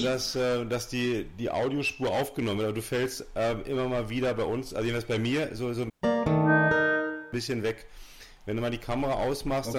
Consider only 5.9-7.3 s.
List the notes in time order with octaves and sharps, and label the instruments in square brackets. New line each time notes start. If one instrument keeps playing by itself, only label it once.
[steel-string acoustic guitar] A#3 D5 A#5
D#3 A3 D4
[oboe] D#4
[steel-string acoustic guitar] A#4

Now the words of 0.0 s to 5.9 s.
dass, äh, dass die, die Audiospur aufgenommen wird. Du fällst äh, immer mal wieder bei uns, also jedenfalls bei mir, so, so ein